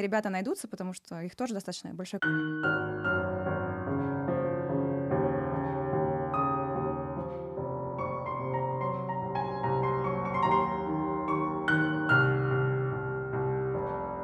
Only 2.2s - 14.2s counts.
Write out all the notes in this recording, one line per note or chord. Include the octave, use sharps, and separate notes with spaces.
D#3 F#6
G#1 F6
F#2 F6
G#1
C#3
F3
C#3
D#2
C#3
D#2
C#3 D#6
D#2
F3
F1
F2 C#6
C6
C3
A#5
F#3 C6
A#5
C2
G#5
C2 A#5
C6
F#3 C#6
C#6
C6
D#2 A#5
C6
D#3
D#3 C#6
D#3 F#6
C2 F6
C2
C2
C2
F1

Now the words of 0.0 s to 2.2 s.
ребята найдутся, потому что их тоже достаточно большое